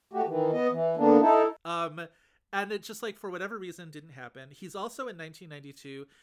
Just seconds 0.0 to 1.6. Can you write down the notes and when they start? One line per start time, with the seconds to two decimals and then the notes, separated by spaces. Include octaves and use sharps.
0.13 A3 F#4 G4
0.27 D#3 E3
0.52 B3 D#5
0.71 E3
0.97 D3 A#3 B3 D4
1.20 D#4 E4 A4